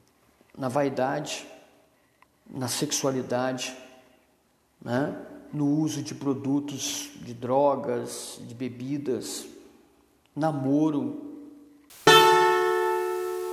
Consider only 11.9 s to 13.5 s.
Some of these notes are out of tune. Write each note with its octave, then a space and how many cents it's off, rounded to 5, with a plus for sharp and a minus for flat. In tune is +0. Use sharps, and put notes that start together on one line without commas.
F#4 -25 A4 +0